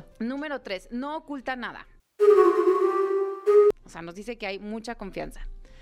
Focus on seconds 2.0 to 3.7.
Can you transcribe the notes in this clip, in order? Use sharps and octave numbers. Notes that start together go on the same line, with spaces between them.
G#4
G4
F#4
F4
F4
F#4
G#4
G4
G#4